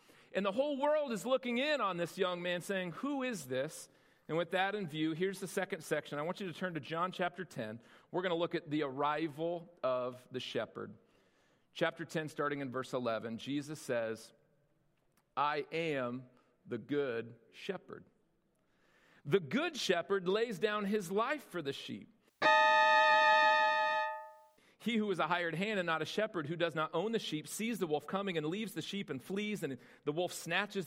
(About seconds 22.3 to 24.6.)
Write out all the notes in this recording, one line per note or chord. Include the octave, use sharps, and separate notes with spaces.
D#5 A5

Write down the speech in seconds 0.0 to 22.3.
And the whole world is looking in on this young man, saying, Who is this? And with that in view, here's the second section. I want you to turn to John chapter 10. We're going to look at the arrival of the shepherd chapter 10, starting in verse 11, Jesus says, I am the good shepherd. The good shepherd lays down his life for the sheep.